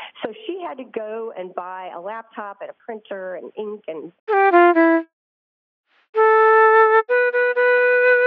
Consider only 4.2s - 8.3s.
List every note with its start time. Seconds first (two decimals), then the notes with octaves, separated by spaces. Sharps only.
4.28 A4
4.33 G4
4.52 F4
4.75 E4
6.15 A4
7.09 B4
7.33 B4
7.55 B4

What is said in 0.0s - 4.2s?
So she had to go and buy a laptop and a printer and ink and